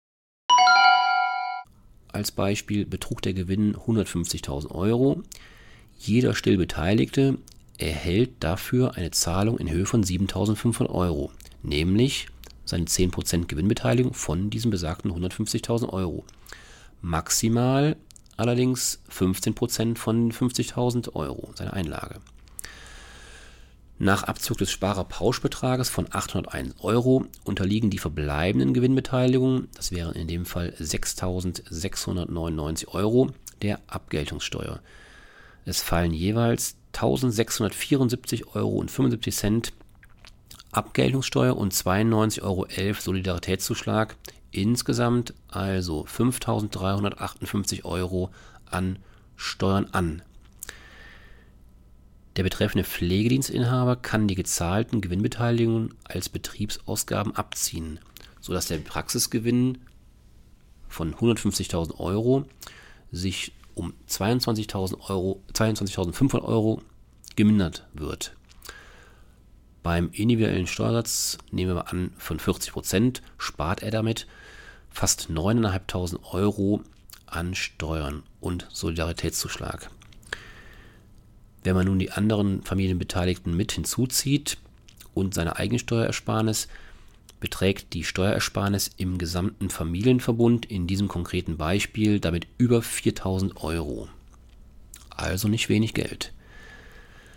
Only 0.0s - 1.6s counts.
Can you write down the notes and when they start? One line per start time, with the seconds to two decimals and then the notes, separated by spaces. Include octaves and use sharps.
0.50 B5
0.58 F#5
0.67 F6
0.76 G5
0.84 F#5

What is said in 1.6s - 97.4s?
als Beispiel, betrug der Gewinn 150.000 Euro. Jeder Stillbeteiligte erhält dafür eine Zahlung in Höhe von 7.500 Euro, nämlich seine 10% Gewinnbeteiligung von diesen besagten 150.000 Euro. Maximal allerdings 15% von 50.000 Euro, seine Einlage. Nach Abzug des Sparerpauschbetrages von 801 Euro unterliegen die verbleibenden Gewinnbeteiligungen, das wären in dem Fall 6.699 Euro, der Abgeltungssteuer. Es fallen jeweils 1674,75 Euro Abgeltungssteuer und 92,11 Euro Solidaritätszuschlag. Insgesamt also 5.358 Euro an Steuern an. Der betreffende Pflegedienstinhaber kann die gezahlten Gewinnbeteiligungen als Betriebsausgaben abziehen, sodass der Praxisgewinn von 150.000 Euro sich um 22.000 Euro, 22.500 Euro gemindert wird. Beim individuellen Steuersatz nehmen wir an von 40 Prozent spart er damit fast 9.500 Euro an Steuern und Solidaritätszuschlag. Wenn man nun die anderen Familienbeteiligten mit hinzuzieht und seine Eigensteuerersparnis, beträgt die Steuerersparnis im gesamten Familienverbund in diesem konkreten Beispiel damit über 4000 Euro. Also nicht wenig Geld.